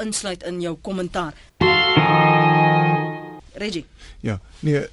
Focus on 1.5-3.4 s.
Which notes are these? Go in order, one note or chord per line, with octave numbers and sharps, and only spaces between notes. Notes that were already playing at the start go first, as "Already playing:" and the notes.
F#4 A4 F5 C6
D#3 F3 D#4 D#5 G#5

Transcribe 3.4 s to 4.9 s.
Reggie. Ja, nee,